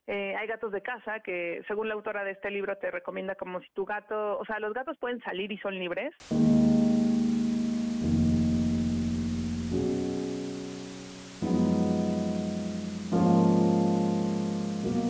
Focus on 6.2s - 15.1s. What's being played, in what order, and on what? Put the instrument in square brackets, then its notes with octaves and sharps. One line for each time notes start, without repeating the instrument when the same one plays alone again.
[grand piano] D#2 D#3 G#3
F1 D#2 D#3
B2 F#3 C#4 G#4
F#2 F3 G#3 B3 D#4
G#2 F3 A#3 C#4
B2 F#3 A#3